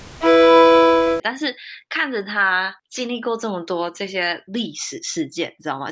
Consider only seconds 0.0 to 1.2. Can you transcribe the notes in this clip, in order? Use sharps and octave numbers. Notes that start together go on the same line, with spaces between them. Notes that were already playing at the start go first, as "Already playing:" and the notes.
E4 B4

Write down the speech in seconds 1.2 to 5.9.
但是看着他经历过这么多这些历史事件，你知道吗？